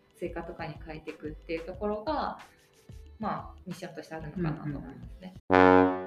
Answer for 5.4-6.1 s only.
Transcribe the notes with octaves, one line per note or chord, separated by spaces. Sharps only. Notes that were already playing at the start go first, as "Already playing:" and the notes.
F#2